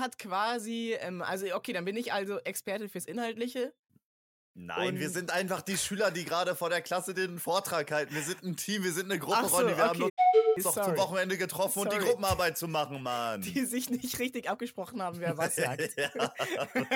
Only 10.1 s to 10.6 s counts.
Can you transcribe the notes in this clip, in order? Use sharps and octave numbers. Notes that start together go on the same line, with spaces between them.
F#5
A4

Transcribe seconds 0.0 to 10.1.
hat quasi, ähm, also okay, dann bin ich also Experte fürs Inhaltliche. Nein, wir und- sind einfach die Schüler, die gerade vor der Klasse den Vortrag halten. Wir sind ein Team, wir sind eine Gruppe, so, Ronny. Wir haben okay,